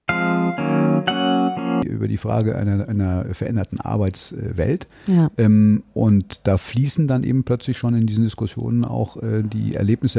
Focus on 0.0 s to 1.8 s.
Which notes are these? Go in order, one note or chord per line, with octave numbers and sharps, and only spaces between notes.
F3 G#3 C4 F5
D#3 F#3 A#3 C#4
F#3 A#3 C#4 F#5
F3 A#3 C#4